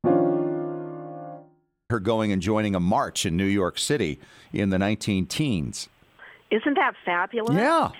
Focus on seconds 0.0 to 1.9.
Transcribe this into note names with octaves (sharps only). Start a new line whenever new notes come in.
D#3 F3 C#4 D4 F4